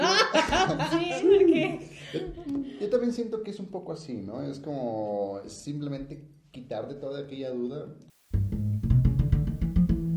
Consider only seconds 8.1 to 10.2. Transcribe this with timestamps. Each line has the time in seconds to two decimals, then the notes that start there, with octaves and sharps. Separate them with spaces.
8.34 G2
8.52 G#2
8.83 A#2
8.90 B2
9.05 C#3
9.19 D3
9.32 D3
9.47 D#3
9.61 E3
9.76 F3
9.89 E3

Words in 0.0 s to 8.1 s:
sí, porque... Yo, también siento que es un poco así, ¿no? Es como simplemente quitar de toda aquella duda.